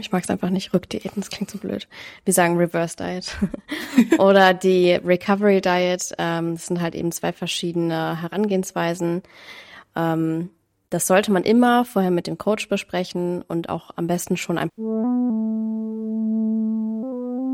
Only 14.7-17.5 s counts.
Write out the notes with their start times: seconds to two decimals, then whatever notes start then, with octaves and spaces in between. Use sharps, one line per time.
14.77 A3
15.04 B3
15.30 A3
17.03 C4
17.12 B3
17.38 C4